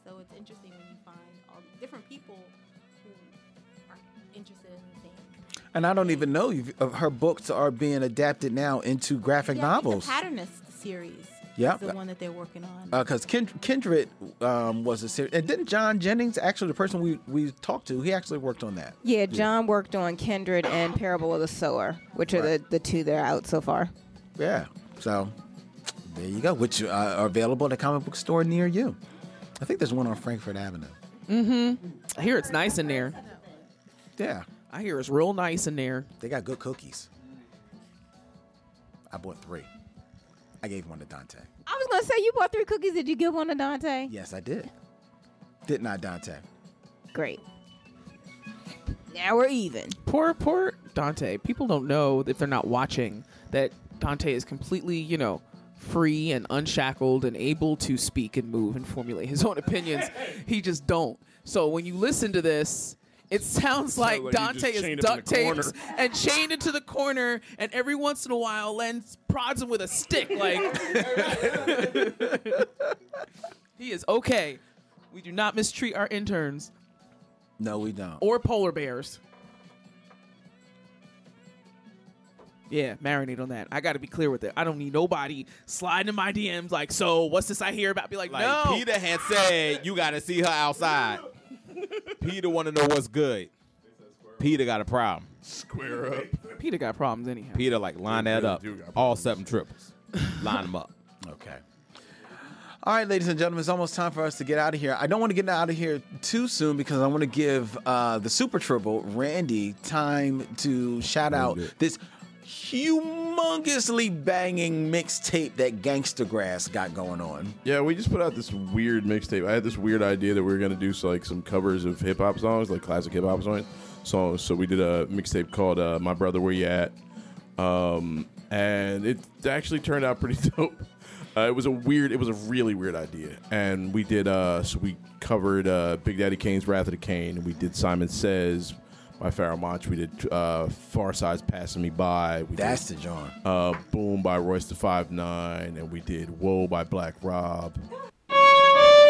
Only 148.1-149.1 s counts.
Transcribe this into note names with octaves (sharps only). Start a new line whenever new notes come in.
C#5
D5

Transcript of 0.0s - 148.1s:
So it's interesting when you find all these different people who are interested in the same. And I don't even know if if her books are being adapted now into graphic Yeah, novels. The Patternist series. Yep. Is the one that they're working on. Because Kend- Kindred um, was a series, and didn't John Jennings, actually the person we we talked to, he actually worked on that. Yeah, John worked on Kindred and Parable of the Sower, which are the, the two that are out so far. Yeah. So there you go, which uh, are available at a comic book store near you. I think there's one on Frankford Avenue. Mm-hmm. I hear it's nice in there. Yeah. I hear it's real nice in there. They got good cookies. I bought three. I gave one to Dante. I was gonna say you bought three cookies. Did you give one to Dante? Yes, I did. Didn't I, Dante? Great. Now we're even. Poor, poor Dante. People don't know if they're not watching that Dante is completely, you know, free and unshackled and able to speak and move and formulate his own opinions. He just don't. So when you listen to this, it sounds like like Dante is chained him in duct taped and chained into the corner, and every once in a while, Len prods him with a stick. Like he is okay. We do not mistreat our interns No, we don't. or polar bears. Yeah, marinate on that. I got to be clear with it. I don't need nobody sliding in my DMs like, so what's this I hear about? Be like, Like no. Peter had said, you got to see her outside. Peter want to know what's good. Peter got a problem. Square up. Peter got problems anyhow. Peter like line that up. All seven tribbles. line them up. Okay. All right, ladies and gentlemen, it's almost time for us to get out of here. I don't want to get out of here too soon because I want to give uh, the Super Tribble, Randy, time to shout out this humongously banging mixtape that Gangsta Grass got going on. Yeah, we just put out this weird mixtape. I had this weird idea that we were gonna do so, like some covers of hip hop songs, like classic hip hop songs. So, so we did a mixtape called uh, "My Brother, Where You At," um, and it actually turned out pretty dope. Uh, it was a weird, it was a really weird idea, and we did. Uh, so we covered uh, Big Daddy Kane's "Wrath of the Kane," and we did Simon Says by Pharoahe Monch. We did uh, Pharcyde's "Passing Me By." We That's did, the John. uh, Boom by Royce the Five Nine, and we did Whoa by Black Rob.